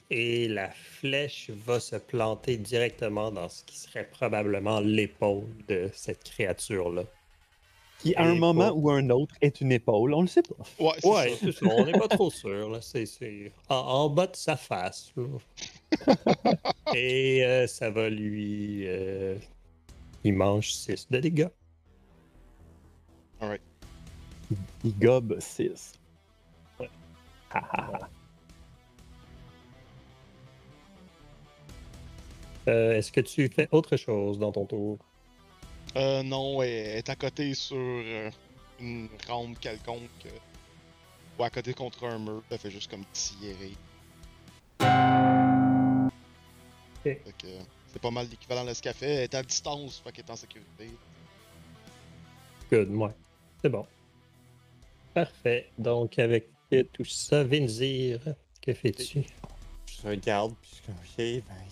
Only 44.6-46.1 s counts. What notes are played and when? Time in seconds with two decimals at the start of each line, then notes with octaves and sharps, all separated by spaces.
44.80 D#2 G#2 C3 C4 F#5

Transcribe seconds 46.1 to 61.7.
Ok. Fait que c'est pas mal l'équivalent de ce qu'elle fait. Elle est à distance, fait qu'elle est en sécurité. Good, moi. C'est bon. Parfait. Donc, avec tout ça, Vinzir, que fais-tu? Je regarde, puis je suis comme, ok, ben, ils